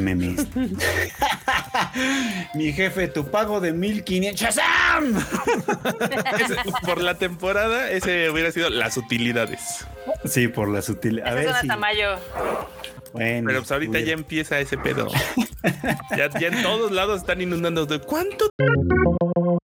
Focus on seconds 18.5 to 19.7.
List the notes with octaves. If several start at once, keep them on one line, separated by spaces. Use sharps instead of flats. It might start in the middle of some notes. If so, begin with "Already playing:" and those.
C#3 C5
A#4
F2
D#2 F#4
F3
F3
F3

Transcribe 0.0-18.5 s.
memes? Mi jefe, tu pago de 1500. ¡Shazam! por la temporada, ese hubiera sido las utilidades. Sí, por las utilidades. A ver. Bueno, pero pues ahorita ya empieza ese pedo. ya, ya, en todos lados están inundando cuánto